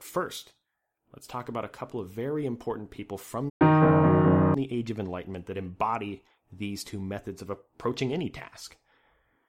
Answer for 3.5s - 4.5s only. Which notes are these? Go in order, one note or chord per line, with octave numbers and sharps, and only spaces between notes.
D#3 D#4
F#1
F#2
F#1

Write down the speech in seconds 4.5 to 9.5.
the Age of Enlightenment that embody these two methods of approaching any task.